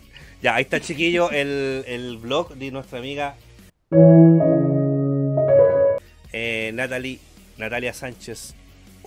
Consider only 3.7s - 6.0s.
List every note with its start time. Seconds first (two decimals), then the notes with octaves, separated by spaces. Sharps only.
3.92 E3 C#5
4.40 C#3 D#5
5.37 D#5
5.48 C#5
5.59 B4
5.70 C#5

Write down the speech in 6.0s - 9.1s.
eh, Natalie, Natalia Sánchez.